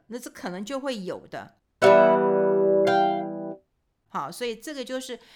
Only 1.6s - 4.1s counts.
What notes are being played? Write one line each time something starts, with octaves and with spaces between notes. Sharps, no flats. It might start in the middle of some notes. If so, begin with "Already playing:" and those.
E3 G3 B3 E5 F#5
F5 G5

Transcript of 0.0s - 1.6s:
那这可能就会有的。